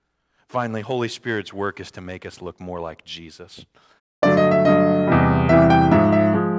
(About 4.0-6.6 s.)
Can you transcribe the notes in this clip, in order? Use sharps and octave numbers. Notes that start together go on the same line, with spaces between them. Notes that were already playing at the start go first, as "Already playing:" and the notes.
G2 D3 F#3 A3 D5
D#5
E5
G2 D3 F#3 A3 D#5
E2 C3 E3 G3
E2 C3 E3 G3 E5
G5
G#2 F3 G#3 E5
E5
F3 G#3